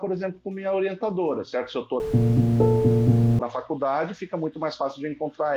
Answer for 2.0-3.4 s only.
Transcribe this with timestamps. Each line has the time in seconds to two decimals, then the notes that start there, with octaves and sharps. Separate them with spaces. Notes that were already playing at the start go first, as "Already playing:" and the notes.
Already playing: A4
2.13 A#2
2.37 A#2
2.60 A4
2.84 A#2
3.07 A#2